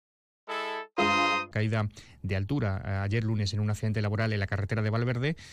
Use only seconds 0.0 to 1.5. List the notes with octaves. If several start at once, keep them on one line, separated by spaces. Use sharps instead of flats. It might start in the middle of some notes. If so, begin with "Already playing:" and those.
G#3 E4 A4
G2 G#3 F4 C5 A#5 C6 D#6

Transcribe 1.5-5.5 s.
caída de altura eh, ayer lunes en un accidente laboral en la carretera de Valverde